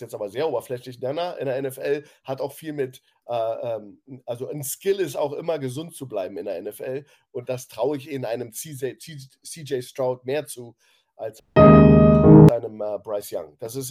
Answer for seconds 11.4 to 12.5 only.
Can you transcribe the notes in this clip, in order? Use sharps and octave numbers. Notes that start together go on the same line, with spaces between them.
D#2 C#3 G#3 D#5
E1 D#3 G#3